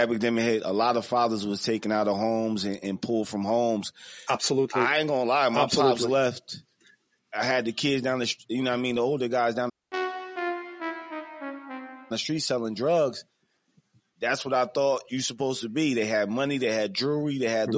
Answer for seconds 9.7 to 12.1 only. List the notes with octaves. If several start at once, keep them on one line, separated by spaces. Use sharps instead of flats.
F#4
F4
E4
D#4
C#4
C4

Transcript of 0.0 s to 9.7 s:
epidemic hit, a lot of fathers was taken out of homes and, and pulled from homes. Absolutely. I ain't gonna lie, my pops left. I had the kids down the, you know what I mean, the older guys down